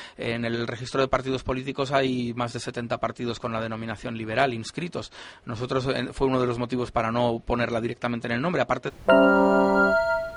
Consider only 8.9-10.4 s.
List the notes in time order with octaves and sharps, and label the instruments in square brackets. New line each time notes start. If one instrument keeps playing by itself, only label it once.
[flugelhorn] G3 [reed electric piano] C#4 C5 [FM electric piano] E5 A#5 F6